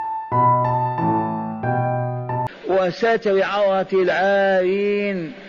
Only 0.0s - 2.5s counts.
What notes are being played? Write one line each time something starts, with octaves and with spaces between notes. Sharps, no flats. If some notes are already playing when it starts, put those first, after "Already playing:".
Already playing: A5
B2 B5
A5
A2 E3 A5
B2 G5
B2 A5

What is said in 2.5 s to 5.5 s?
وستر عورة العارين